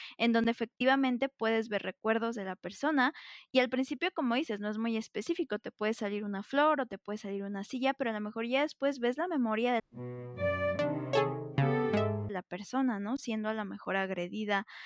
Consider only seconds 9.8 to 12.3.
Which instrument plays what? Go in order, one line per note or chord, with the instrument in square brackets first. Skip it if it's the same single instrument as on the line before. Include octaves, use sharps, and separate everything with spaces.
[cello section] B2
F#2 D5
[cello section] C3 D#3 [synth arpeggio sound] D4
[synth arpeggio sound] G#4 A4 C#5
[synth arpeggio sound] C#3 [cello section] B3 G4 A4
[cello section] G#2 [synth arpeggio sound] G#3 E5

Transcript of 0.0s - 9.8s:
en donde efectivamente puedes ver recuerdos de la persona y al principio, como dices, no es muy específico, te puede salir una flor o te puede salir una silla, pero a lo mejor ya después ves la memoria de